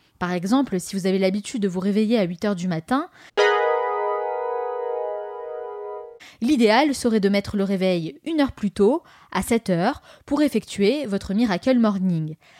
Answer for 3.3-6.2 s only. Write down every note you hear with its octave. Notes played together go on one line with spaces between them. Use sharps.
G#4 A#4 B4 D#5 F#5 B5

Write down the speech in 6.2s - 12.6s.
l'idéal serait de mettre le réveil une heure plus tôt, à 7 heures, pour effectuer votre Miracle Morning.